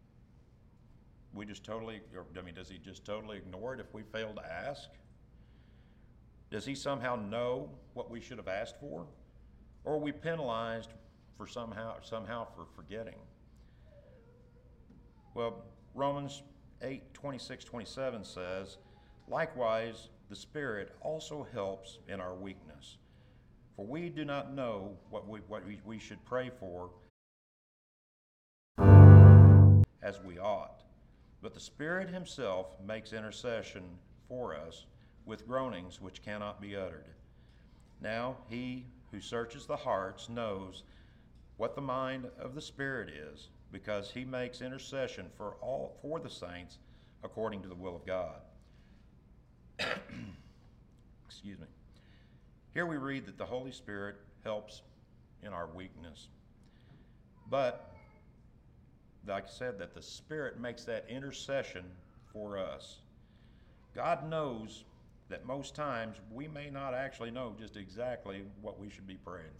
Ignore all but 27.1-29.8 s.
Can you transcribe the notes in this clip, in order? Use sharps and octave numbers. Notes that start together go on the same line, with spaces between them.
D2 G2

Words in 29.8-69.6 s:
as we ought, but the Spirit Himself makes intercession for us with groanings which cannot be uttered. Now, He who searches the hearts knows what the mind of the Spirit is, because He makes intercession for all for the saints according to the will of God. Excuse me. Here we read that the Holy Spirit helps in our weakness. But, like I said, that the Spirit makes that intercession for us. God knows that most times we may not actually know just exactly what we should be praying